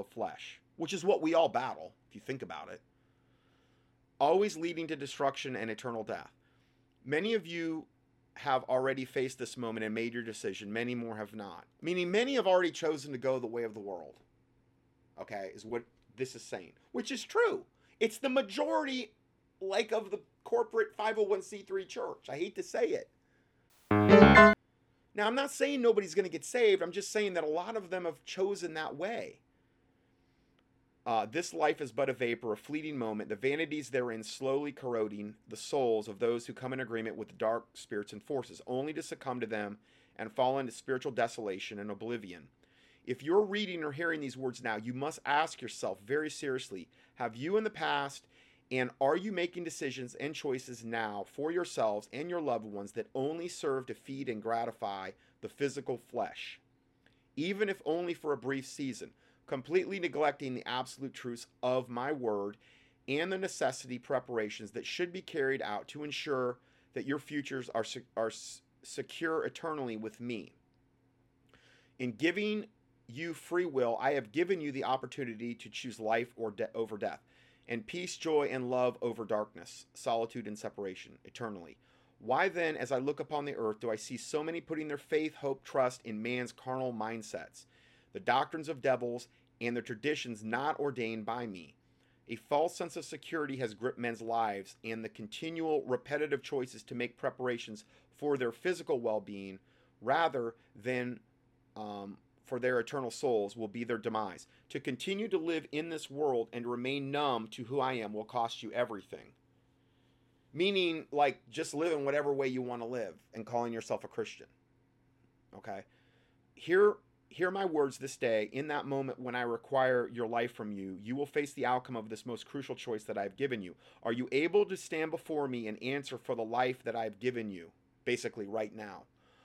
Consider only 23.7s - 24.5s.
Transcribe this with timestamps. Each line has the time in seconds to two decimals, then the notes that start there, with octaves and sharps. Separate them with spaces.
23.91 G#2
24.09 G3 G#3 A4 D5
24.22 C#2
24.35 G#3 E5 C6 F#6 A6 C7